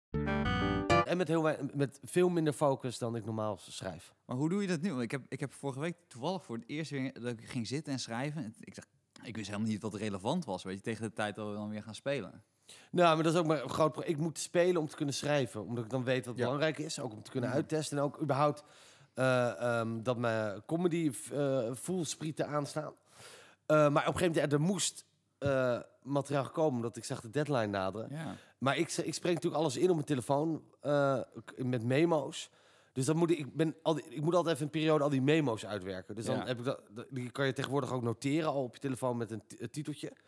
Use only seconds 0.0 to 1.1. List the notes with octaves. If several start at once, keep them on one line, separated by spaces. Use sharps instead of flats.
D2 D3 A4
G3 A3 D4
A1 F#2 B3 D6
D4 G4
F#2 C#3 E3 F4 B4 D5 G#5